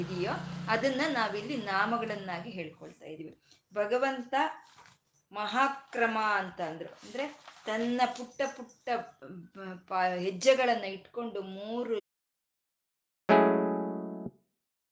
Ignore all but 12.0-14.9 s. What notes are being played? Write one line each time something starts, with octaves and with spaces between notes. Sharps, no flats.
F#3 G#3 A3 C#4 E4 G#4